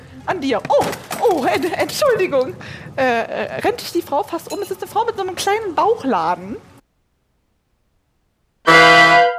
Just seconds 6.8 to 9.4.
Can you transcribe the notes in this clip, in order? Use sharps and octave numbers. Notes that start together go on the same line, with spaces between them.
E3 B4 F5 B5 G6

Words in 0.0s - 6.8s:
an dir. Oh, oh, Ent Entschuldigung. Äh, äh, rennt dich die Frau fast um. Es ist eine Frau mit so einem kleinen Bauchladen.